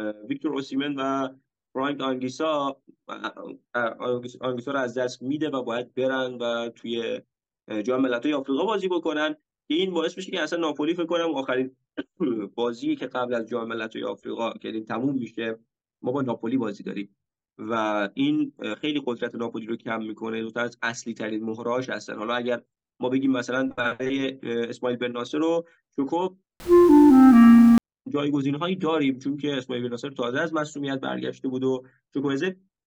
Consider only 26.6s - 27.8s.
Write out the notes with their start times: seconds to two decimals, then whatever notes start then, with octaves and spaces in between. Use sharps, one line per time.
26.67 F4
26.89 D4
27.11 C4
27.32 A#3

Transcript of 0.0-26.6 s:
ویکتور اوسیمن و فرانک آنگیسا آنگیسا رو از دست میده و باید برن و توی جام ملت‌های آفریقا بازی بکنن. این باعث میشه که اصلا ناپولی فکر کنم آخرین بازی که قبل از جام ملت‌های آفریقا که تموم میشه ما با ناپولی بازی داریم. و این خیلی قدرت ناپولی رو کم می‌کنه. دو تا از اصلی ترین مهرهاش هستن. حالا اگر ما بگیم مثلا برای اسماعیل بن ناصر رو چوکو